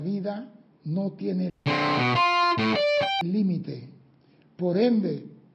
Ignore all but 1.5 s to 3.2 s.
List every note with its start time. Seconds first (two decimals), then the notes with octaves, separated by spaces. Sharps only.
1.66 D3 C4
1.97 B2
2.15 F4
2.58 A2
2.76 D5
3.02 G5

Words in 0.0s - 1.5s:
vida no tiene